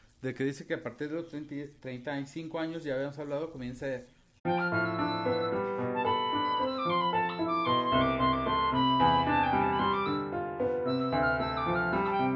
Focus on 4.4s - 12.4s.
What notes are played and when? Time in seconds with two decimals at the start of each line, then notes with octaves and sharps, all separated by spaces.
4.45 F3 G5
4.59 F6
4.72 A2 F6
4.86 E6
4.98 D4 E6
5.25 B3
5.52 G3
5.78 B2
5.95 A5
6.05 A4 B5
6.33 D4
6.59 C4
6.66 E6
6.78 D6
6.85 F3 C6
7.01 B5
7.13 A4 A5
7.30 E6
7.39 E4
7.47 D6
7.65 B2 C6
7.83 C6
7.92 C2
8.01 D6
8.19 C2 C6
8.33 D6
8.46 A3 C6
8.72 C3 B5
9.00 E2
9.26 D4 A5
9.43 G5
9.53 G3
9.61 A5
9.73 B5
9.79 G3 C6
9.93 D6
10.06 D3 E6
10.32 F4
10.60 B3
10.85 C3 E6
11.04 E6
11.12 D2
11.22 F6
11.39 A3 E6
11.57 D6
11.66 F3
11.75 F6
11.93 G3 E6
12.06 A5
12.11 G5
12.19 C3